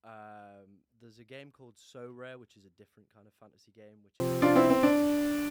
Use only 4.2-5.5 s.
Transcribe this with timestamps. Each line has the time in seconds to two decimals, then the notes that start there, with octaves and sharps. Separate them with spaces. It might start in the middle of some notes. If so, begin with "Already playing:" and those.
Already playing: C3 F3 C4
4.42 D4 F4
4.55 C4 E4
4.70 C4
4.83 D4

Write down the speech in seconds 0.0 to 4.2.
Um, there's a game called Sorare, which is a different kind of fantasy game, which